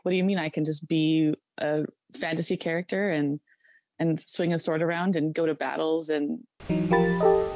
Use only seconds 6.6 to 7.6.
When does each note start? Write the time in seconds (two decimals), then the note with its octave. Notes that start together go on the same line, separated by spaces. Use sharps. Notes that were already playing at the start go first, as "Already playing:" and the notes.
6.69 E3 F#3 D#4
6.91 F3 F4 G4 A#4 B5 A6
7.21 G4 A4 D#5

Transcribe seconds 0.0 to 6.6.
what do you mean I can just be a fantasy character and and swing a sword around and go to battles and